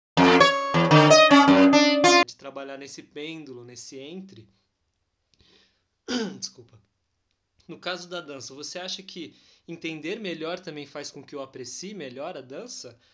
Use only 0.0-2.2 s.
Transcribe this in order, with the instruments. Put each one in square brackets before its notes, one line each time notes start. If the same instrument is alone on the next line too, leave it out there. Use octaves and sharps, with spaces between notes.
[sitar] F2
C#5
E2
D3
D#5
C#4
F#2
D4
F4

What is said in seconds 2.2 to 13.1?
De trabalhar nesse pêndulo, nesse entre. Desculpa. No caso da dança, você acha que entender melhor também faz com que eu aprecie melhor a dança?